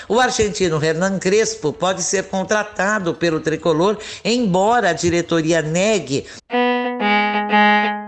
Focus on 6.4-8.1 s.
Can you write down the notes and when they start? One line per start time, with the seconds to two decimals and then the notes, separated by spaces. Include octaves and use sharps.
6.51 B3
7.01 G#3
7.50 G#3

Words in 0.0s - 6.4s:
O argentino Hernan Crespo pode ser contratado pelo tricolor, embora a diretoria negue